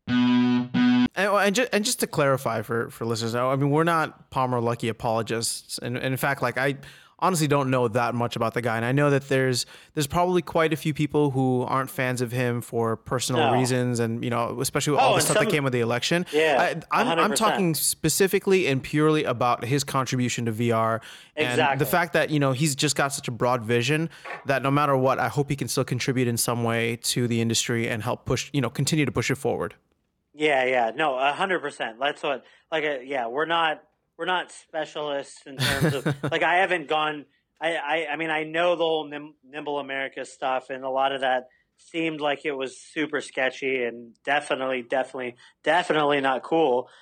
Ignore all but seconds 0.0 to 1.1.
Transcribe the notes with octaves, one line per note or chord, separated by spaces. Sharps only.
B2
B2